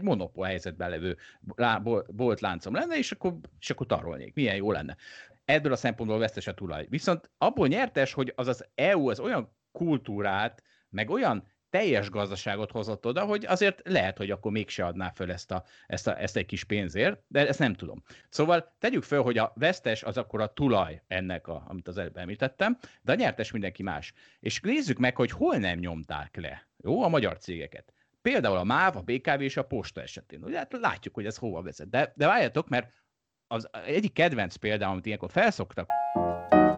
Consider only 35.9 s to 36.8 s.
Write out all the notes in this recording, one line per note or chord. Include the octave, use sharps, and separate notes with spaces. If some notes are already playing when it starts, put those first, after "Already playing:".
Already playing: F5 G#5
F2 F3
D#2 D#3 F#3 D#5 F#5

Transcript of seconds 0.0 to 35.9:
monopól helyzetben levő boltláncom lenne, és akkor, és akkor tarolnék. Milyen jó lenne. Ebből a szempontból vesztes a tulaj. Viszont abból nyertes, hogy az az EU az olyan kultúrát, meg olyan teljes gazdaságot hozott oda, hogy azért lehet, hogy akkor mégse adná föl ezt, a, ezt, a, ezt egy kis pénzért, de ezt nem tudom. Szóval tegyük föl, hogy a vesztes az akkor a tulaj ennek, a, amit az előbb említettem, de a nyertes mindenki más. És nézzük meg, hogy hol nem nyomták le, jó, a magyar cégeket. Például a MÁV, a BKV és a Posta esetén. Ugye hát látjuk, hogy ez hova vezet. De, de várjatok, mert az egyik kedvenc példa, amit ilyenkor felszoktak